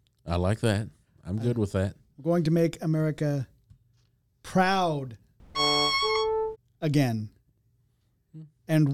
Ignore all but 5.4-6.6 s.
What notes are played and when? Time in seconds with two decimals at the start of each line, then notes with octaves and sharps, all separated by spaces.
5.57 D3 C#6
6.03 A4